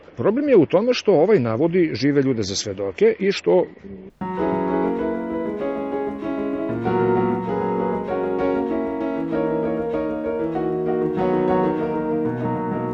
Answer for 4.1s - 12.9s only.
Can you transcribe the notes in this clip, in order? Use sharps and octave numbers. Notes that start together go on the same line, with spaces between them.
F#3
C#4 E4 G#4 B4
F#3
C#4 E4 G#4 B4
A#3
E4 B4
A#3
E4 B4
G#3
C#4 G#4 C#5
G#3
C#4 G#4 C#5
G#3
C#4 E4
G#3
C#4 E4
A#2
F#3 B3 F#4 A#4
A#2
F#3 B3 F#4 A#4
F#3
A#3 C#4 G#4 B4
F#3
A#3 C#4 G#4 B4
G#3
C#4 F#4 A#4 C#5
G#3
C#4 F#4 A#4 C#5
A#3
C#4 E4
A#3
C#4 E4
E3
A#3 D#4 A#4 C#5
E3
A#3 D#4 A#4 C#5
A#3
D#4 A#4 C#5
A#3
D#4 A#4 C#5
E3
A#3 D#4 F#4
E3
A#3 D#4 F#4
D#3
F#3 B3 F#4 C#5
D#3
F#3 B3 F#4 C#5
D#3
A#3 D#4 A#4
D#3
A#3 D#4 A#4
B2
F#3 A#3 D#4
B2
F#3 A#3 D#4